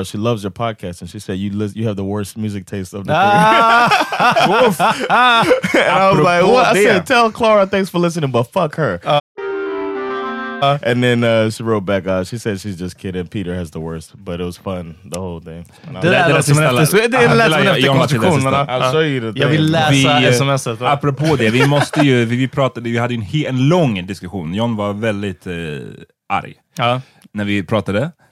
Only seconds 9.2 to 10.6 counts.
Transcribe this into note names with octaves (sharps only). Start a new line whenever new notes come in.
G4 G#4 A#4
D#4 F4
D4 E4
C4 D4 G4
A#3 C4
A#3 C4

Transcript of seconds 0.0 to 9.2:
She loves your podcast, and she said you lis- you have the worst music taste of the three." and I was like, "What?" I said, "Tell Clara thanks for listening, but fuck her."